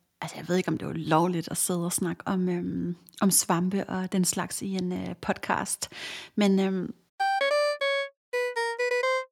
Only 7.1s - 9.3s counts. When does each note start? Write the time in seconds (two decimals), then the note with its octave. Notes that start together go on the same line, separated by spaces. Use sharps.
7.20 G5
7.41 C#5
7.51 D5
7.81 C#5
8.34 B4
8.57 A#4
8.79 B4
8.91 B4
9.03 C5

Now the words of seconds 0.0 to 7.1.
altså jeg ved ikke, om det var lovligt at sidde og snakke om, øhm, om svampe og den slags i en øh, podcast, men øhm,